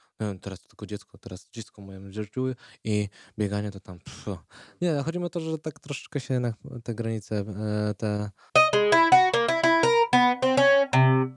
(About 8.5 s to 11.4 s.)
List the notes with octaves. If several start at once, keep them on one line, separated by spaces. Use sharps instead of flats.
D#5
G#3
E4
F#4
A#3
E4
E4
A#4
B3
C4
C#4
C3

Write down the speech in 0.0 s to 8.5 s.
wiem, teraz tylko dziecko, teraz dziecko moje życiu i bieganie to tam. Pff. Nie, chodzi mi o to, że tak troszeczkę się jednak te granice, e, te,